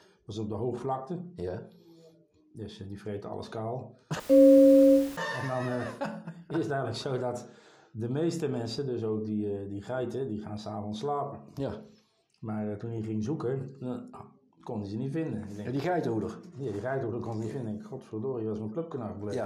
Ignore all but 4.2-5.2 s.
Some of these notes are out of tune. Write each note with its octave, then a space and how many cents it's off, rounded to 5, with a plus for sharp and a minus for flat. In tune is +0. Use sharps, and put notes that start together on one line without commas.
C#4 +20 C5 +45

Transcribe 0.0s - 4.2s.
was op de hoogvlakte. Ja? Dus eh, die vreten alles kaal.